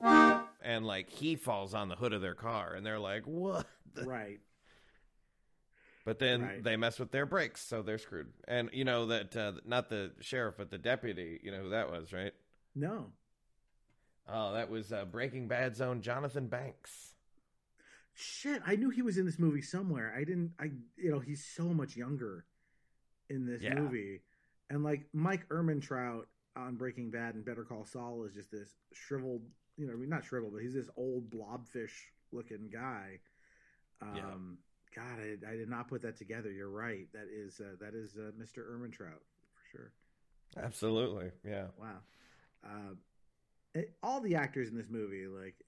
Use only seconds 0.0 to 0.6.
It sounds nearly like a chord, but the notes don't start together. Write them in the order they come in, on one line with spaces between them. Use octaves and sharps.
A#3 G4 D#4